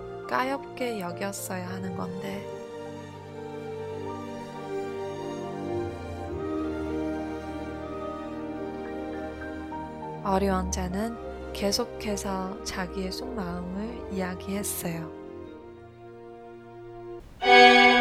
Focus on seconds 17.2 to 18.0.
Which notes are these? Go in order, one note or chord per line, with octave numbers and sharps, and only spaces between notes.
B3 G4 B4 F#5 G#6 C#7